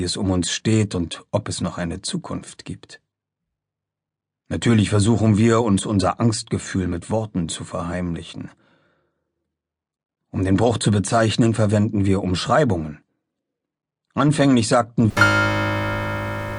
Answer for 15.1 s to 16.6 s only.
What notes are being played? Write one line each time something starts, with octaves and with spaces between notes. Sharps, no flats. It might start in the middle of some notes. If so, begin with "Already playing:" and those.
G#1 F6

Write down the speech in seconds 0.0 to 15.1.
es um uns steht und ob es noch eine Zukunft gibt. Natürlich versuchen wir, uns unser Angstgefühl mit Worten zu verheimlichen. Um den Bruch zu bezeichnen, verwenden wir Umschreibungen. Anfänglich sagten